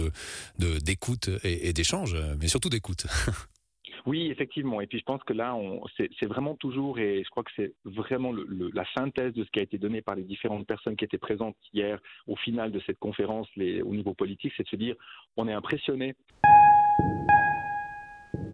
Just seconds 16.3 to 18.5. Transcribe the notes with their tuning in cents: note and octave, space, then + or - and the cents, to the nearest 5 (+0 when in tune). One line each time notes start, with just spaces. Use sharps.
G#5 +0
G#5 -10